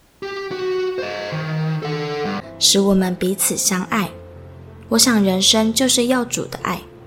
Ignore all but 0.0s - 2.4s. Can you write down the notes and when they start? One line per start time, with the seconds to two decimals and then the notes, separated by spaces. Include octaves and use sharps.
0.23 G4
0.52 F#4
0.98 C5 D#5
1.32 D#3
1.83 A4 F#5
2.25 G2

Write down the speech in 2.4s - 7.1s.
使我们彼此相爱。我想人生就是要主的爱，